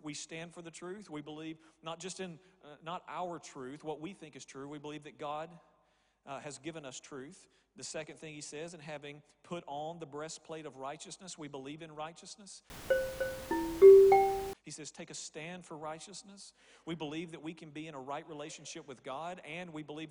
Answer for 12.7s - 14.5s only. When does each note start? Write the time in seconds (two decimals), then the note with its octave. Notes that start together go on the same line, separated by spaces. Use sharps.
12.90 C5
13.20 C5
13.51 E4
13.82 G4
14.12 G5